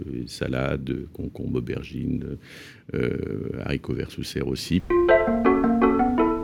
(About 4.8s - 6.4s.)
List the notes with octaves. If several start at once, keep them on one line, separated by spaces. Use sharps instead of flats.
F4
A4 C5 E5
A#3
C#4 F#4 A4
A#3
C#4 F#4 A4
B3
E4 A4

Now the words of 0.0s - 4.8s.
salades, concombres, aubergines, haricots verts sous serre aussi.